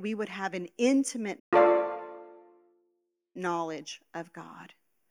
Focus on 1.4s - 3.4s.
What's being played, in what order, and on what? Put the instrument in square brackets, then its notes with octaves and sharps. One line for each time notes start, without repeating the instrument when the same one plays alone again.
[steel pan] F4 A4 D5 F5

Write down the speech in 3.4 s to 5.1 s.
knowledge of God,